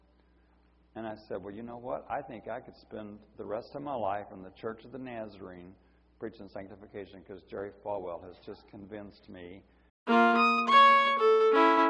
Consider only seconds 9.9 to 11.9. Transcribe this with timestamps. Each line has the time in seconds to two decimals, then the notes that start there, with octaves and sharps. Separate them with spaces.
10.07 A#3 F4
10.37 D#6
10.68 C#5 C#6
11.19 A4
11.52 C#4 E4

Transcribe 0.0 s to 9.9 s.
And I said, Well, you know what? I think I could spend the rest of my life in the Church of the Nazarene preaching sanctification because Jerry Falwell has just convinced me